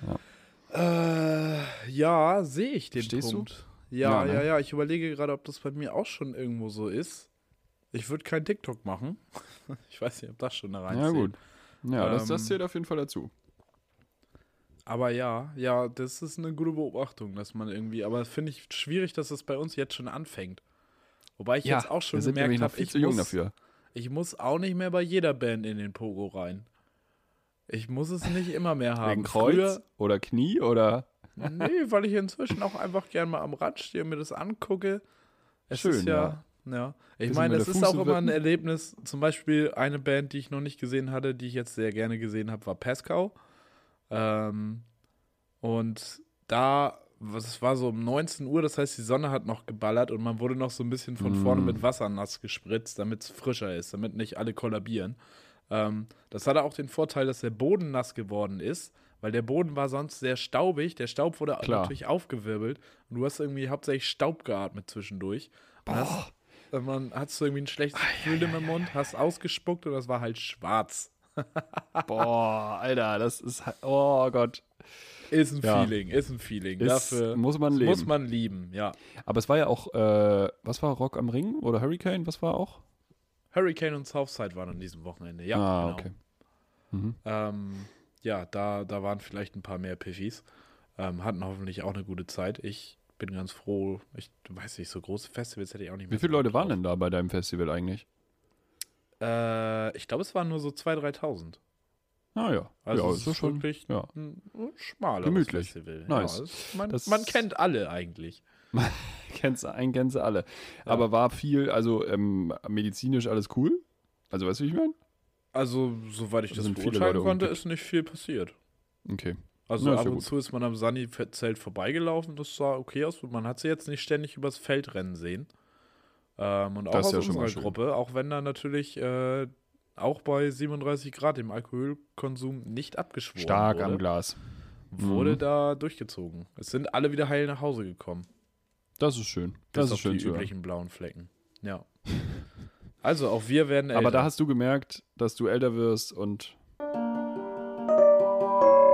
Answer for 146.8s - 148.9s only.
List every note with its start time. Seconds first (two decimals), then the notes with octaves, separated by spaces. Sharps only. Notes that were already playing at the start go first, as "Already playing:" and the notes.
Already playing: D4
146.94 A#3
147.15 D4
147.36 G3
147.57 A#3
147.78 A#3
147.89 D#5
147.98 G4 D5
148.20 G3
148.40 G3
148.61 E4 C#5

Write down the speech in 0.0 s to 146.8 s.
Äh, ja, sehe ich den Verstehst du? Punkt. Ja, Ja, ne? ja, ja. Ich überlege gerade, ob das bei mir auch schon irgendwo so ist. Ich würde kein TikTok machen. ich weiß nicht, ob das schon da rein Ja, gut. Ja, das, das Ähm, zählt auf jeden Fall dazu. Aber ja, ja, das ist eine gute Beobachtung, dass man irgendwie, aber finde ich schwierig, dass es bei uns jetzt schon anfängt. Wobei ich jetzt auch schon gemerkt habe, ich zu jung muss, dafür. ich muss auch nicht mehr bei jeder Band in den Pogo rein. Ich muss es nicht immer mehr haben. Wegen Kreuz Früher, oder Knie oder nee, weil ich inzwischen auch einfach gerne mal am Rad stehe und mir das angucke. Es Schön, ist ja, ja. Ich meine, es ist auch immer ein. Erlebnis. Zum Beispiel eine Band, die ich noch nicht gesehen hatte, die ich jetzt sehr gerne gesehen habe, war Pascal. Ähm, und da, es war so um 19 Uhr, das heißt, die Sonne hat noch geballert und man wurde noch so ein bisschen von Mm. vorne mit Wasser nass gespritzt, damit es frischer ist, damit nicht alle kollabieren. Ähm, das hatte auch den Vorteil, dass der Boden nass geworden ist, weil der Boden war sonst sehr staubig. Der Staub wurde Klar. natürlich aufgewirbelt und du hast irgendwie hauptsächlich Staub geatmet zwischendurch. Und man hat so irgendwie ein schlechtes Gefühl im Mund, hast ausgespuckt und das war halt schwarz. Boah, Alter, das ist halt, oh Gott. Ist ein Ja. Feeling, ist ein Feeling. Ist- Dafür muss man leben. Muss man lieben, ja. Aber es war ja auch, äh, was war Rock am Ring oder Hurricane, was war auch? Hurricane und Southside waren an diesem Wochenende, ja. ah, genau. okay. Ähm, ja, da, da waren vielleicht ein paar mehr Piffis. Ähm, hatten hoffentlich auch eine gute Zeit. Ich bin ganz froh. Ich weiß nicht, so große Festivals hätte ich auch nicht mehr. Wie viele Leute waren denn da bei deinem Festival eigentlich? Äh, ich glaube, es waren nur so 2.000, 3.000. Ah ja, Also ja, es ist ist schon, wirklich ja. ein schmales Gemütlich. Festival. Nice. Ja, es, man, Das- man kennt alle eigentlich. Kennst, einen kennst du alle. Aber war viel, also ähm, medizinisch alles cool? Also weißt du, wie ich meine? Also, soweit ich Da das viele beurteilen konnte, umgekippt. ist nicht viel passiert. Okay. Also ist ab ja und gut. zu ist man am Sunny-Zelt vorbeigelaufen, das sah okay aus. Man hat sie jetzt nicht ständig übers Feld rennen sehen. Ähm, und auch Das ist aus ja unserer. Gruppe, auch wenn da natürlich äh, auch bei 37 Grad im Alkoholkonsum nicht abgeschworen Stark wurde, am Glas. wurde Mhm. da durchgezogen. Es sind alle wieder heil nach Hause gekommen. Das ist schön. Bis Das ist auf schön die zu hören. üblichen blauen Flecken. Ja. Also auch wir werden älter. Aber da hast du gemerkt, dass du älter wirst und